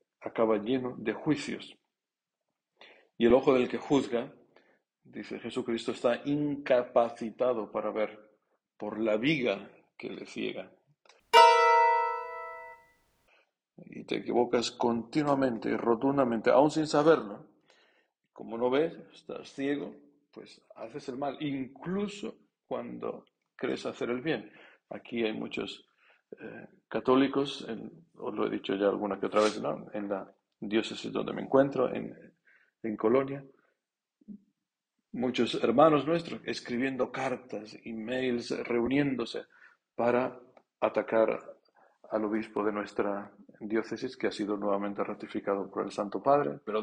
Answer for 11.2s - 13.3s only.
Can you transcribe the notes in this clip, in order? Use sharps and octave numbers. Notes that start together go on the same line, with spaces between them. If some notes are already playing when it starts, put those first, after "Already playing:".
A#4 B4 E5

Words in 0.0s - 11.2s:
acaba lleno de juicios. Y el ojo del que juzga, dice Jesucristo, está incapacitado para ver por la viga que le ciega.